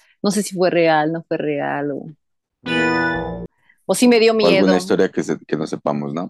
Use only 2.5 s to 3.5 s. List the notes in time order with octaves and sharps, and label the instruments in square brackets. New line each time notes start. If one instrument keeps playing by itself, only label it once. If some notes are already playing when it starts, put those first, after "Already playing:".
[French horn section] E2 A#2 [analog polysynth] B3 B4 A6
[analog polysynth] A#1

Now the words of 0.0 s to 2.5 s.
no sé si fue real, no fue real o,